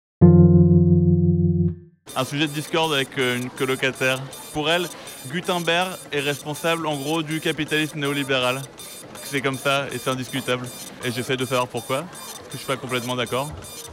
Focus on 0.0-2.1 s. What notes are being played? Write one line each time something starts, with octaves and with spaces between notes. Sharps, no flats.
F#2 D#3 F3 F4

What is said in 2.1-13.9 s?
un sujet de discorde avec euh, une colocataire. Pour elle, Gutenberg est responsable en gros du capitalisme néolibéral. C'est comme ça et c'est indiscutable. Et j'essaie de savoir pourquoi, parce que je suis pas complètement d'accord.